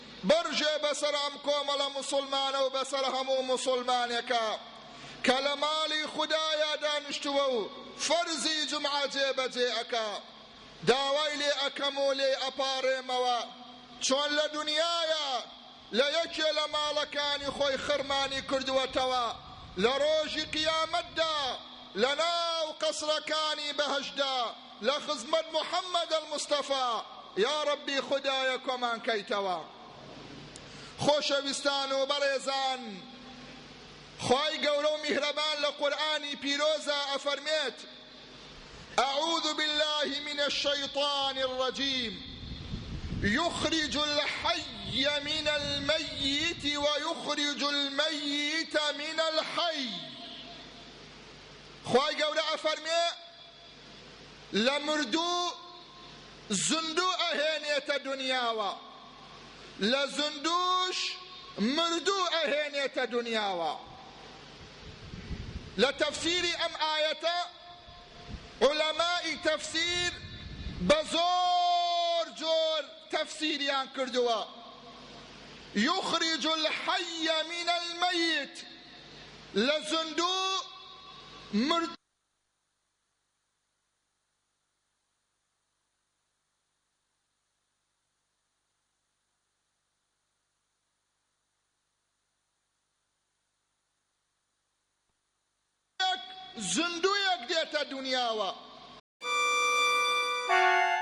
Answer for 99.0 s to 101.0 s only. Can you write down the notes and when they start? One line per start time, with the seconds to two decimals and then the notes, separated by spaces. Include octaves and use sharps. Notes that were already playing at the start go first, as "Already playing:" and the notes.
99.24 B4 D6 D#6
100.49 F#4 F5 F#5 G#5 A5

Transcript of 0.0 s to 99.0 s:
بەسەر ئەم کۆمەڵە مسلمانە و بەسەر هەموو مسلمانێکە کە لە ماڵی خدایە دانیشتووە و فەرزی جمعە جێبەجێ ئەکا داوای لێ ئەەکەم و لێ ئەپارێمەوە چۆن لە دنیاە لە یەکێ لە ماڵەکانی خۆی خرمانی کردووەتەوە لە ڕۆژی قیامەتدا لە ناو قەسرەکانی بەهشدا لە خزمەت محەممەد المستەفا یا ڕبی خدایە کۆمان کەیتەوە خۆشەویستان و بەڕێزان خی گەورە و میهرەبان لە قورآانی پیرۆزە ئەفەرمێت. أعوذ بالله من الشيطان الرجيم. يخرج الحي من الميت ويخرج الميت من الحي. خواهي قولة أفرمي لمردو زندو أهينية لزندوش مردو أهينية دنياوا لتفسير أم آية علماء تفسير بزور جور تفسيريان كردوا يخرج الحي من الميت لزندو مرد زندویەک دێتە دنیاوە